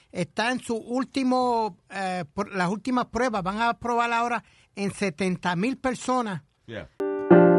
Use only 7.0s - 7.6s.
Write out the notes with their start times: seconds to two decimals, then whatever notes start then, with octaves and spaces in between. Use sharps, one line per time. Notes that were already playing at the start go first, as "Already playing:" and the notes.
Already playing: D4 G4
7.31 F3 D4 G4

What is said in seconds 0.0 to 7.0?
está en su último, eh, por- las últimas pruebas, van a probar ahora en 70 mil personas Yeah.